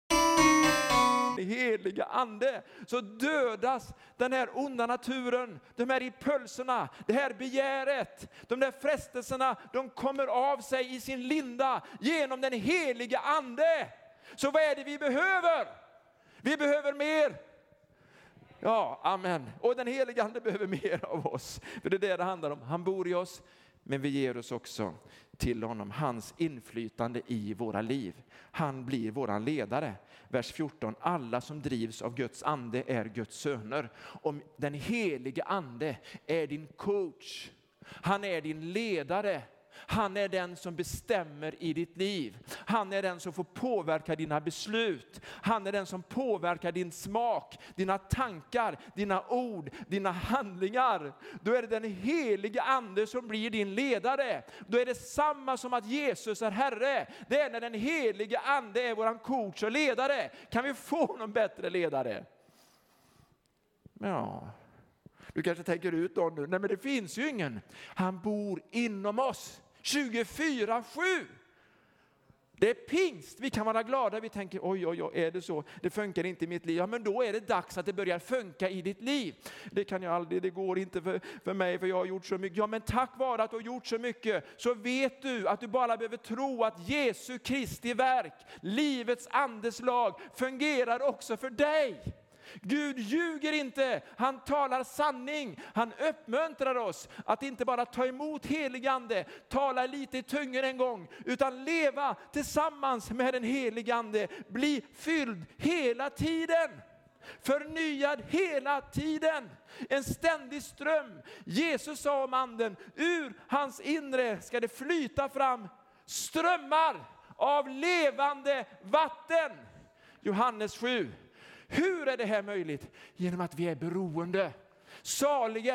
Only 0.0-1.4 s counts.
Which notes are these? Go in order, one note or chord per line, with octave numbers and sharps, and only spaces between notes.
D4 E4
C#4 D#4
C4 D4
B3 C#4